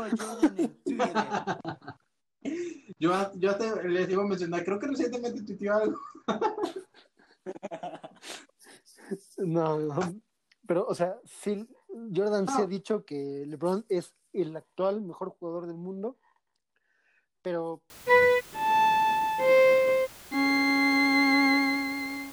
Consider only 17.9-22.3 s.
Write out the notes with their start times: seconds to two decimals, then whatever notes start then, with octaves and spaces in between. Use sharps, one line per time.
18.08 B4
18.58 A5
19.41 C5
20.33 C#4 C7